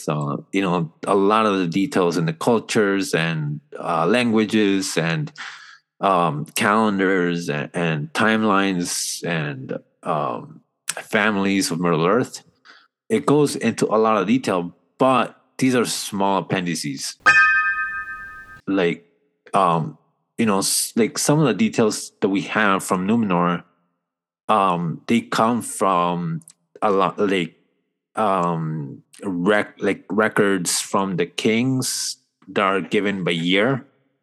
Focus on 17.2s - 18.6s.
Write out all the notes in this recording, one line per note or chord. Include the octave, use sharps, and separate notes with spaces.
D#6 G6 A6 D#7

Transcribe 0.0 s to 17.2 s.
Uh, you know, a lot of the details in the cultures and uh, languages and um, calendars and, and, timelines and um, families of Middle Earth. It goes into a lot of detail, but these are small appendices.